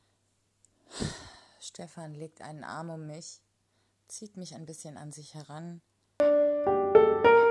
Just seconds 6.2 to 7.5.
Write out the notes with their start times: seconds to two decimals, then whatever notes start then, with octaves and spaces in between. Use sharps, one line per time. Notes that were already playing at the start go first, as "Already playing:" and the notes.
Already playing: D4
6.67 G4
6.95 A4
7.24 A#4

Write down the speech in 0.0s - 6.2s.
Stefan legt einen Arm um mich, zieht mich ein bisschen an sich heran